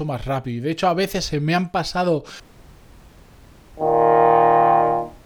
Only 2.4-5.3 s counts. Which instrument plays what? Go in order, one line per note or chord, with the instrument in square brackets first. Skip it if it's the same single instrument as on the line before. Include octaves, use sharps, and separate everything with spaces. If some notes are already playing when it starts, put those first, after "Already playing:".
[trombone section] A#2 D#3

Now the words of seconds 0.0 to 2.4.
más rápido. Y de hecho a veces se me han pasado